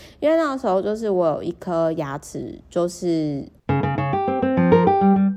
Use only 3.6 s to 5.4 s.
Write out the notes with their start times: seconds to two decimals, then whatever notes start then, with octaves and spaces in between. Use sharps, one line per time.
3.69 C#3
3.83 C#3
3.98 C#3
4.13 G4
4.28 C4
4.42 C4
4.57 F3
4.72 A#4
4.87 G4
5.01 G3
5.16 G3